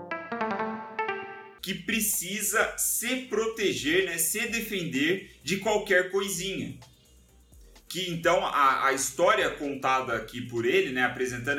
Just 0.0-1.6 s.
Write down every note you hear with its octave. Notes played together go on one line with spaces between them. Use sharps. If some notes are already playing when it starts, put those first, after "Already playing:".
Already playing: G2 F3
E4
A#3
A3
G3
A3
A4
G4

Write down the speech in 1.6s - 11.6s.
que precisa se proteger, né, se defender de qualquer coisinha. Que então a, a história contada aqui por ele, né, apresentando